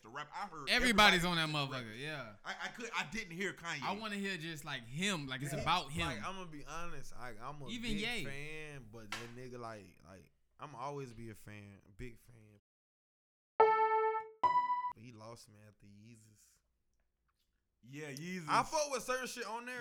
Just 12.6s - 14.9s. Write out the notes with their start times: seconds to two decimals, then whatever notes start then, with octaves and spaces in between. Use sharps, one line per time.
13.60 A4
14.43 B5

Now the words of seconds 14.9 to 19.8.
But he lost me after Yeezus. Yeah, Yeezus. I fought with certain shit on there.